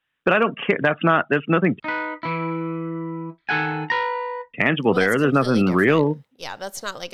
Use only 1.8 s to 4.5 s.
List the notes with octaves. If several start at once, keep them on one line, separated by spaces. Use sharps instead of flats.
D#4 B4
E3 E4
D#3 A4 F#5 G#5
B4 A#5